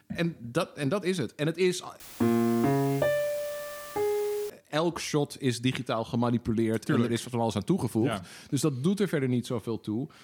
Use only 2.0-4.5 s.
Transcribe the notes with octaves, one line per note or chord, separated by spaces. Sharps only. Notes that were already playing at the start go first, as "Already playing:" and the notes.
A#2
C#3
D5
G#4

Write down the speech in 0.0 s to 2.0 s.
En dat, en dat is het. En het is...